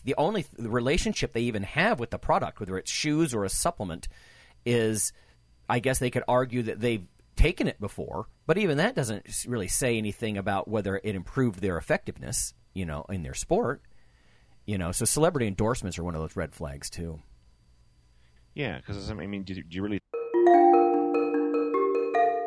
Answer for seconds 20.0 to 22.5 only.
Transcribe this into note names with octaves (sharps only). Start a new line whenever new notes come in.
A#4
F4
F5
D4 G5
A#4
D4
A#4
D4
A#4
G4
A#4
A4 F5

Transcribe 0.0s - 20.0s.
The only th- the relationship they even have with the product, whether it's shoes or a supplement, is I guess they could argue that they've taken it before, but even that doesn't really say anything about whether it improved their effectiveness, you know, in their sport. You know, so celebrity endorsements are one of those red flags too. Yeah, because I mean, do, do, you really